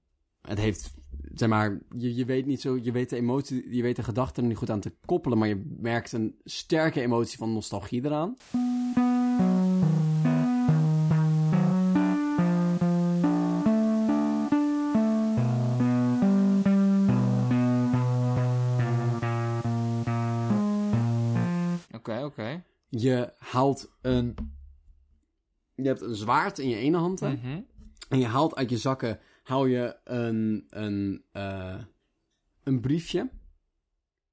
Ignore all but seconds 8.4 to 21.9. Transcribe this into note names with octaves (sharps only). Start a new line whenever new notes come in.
B3
B3
F#3
D#3
B3
D#3
D#3
F#3
D4
F3
F3
D4
A3
D4
D4
A3
B2
B3
G3
G3
B2
B3
B2
B2
A#2
A#2
A#2
A#2
G#3
A#2
F3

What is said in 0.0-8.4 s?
het heeft, zeg maar, je, je weet niet zo, je weet de emotie, je weet de gedachten er niet goed aan te koppelen, maar je merkt een sterke emotie van nostalgie eraan.